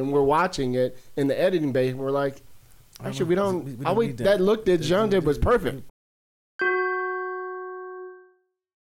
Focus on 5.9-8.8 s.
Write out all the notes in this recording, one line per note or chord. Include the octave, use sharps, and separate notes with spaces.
F#4 G6